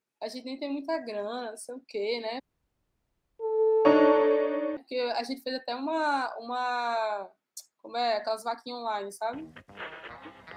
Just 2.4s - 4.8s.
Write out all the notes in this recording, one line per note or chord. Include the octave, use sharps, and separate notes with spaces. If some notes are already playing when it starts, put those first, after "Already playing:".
A4
D4 D#4 C#5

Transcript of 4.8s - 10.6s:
Porque a gente fez até uma, uma como é, aquelas vaquinhas online, sabe?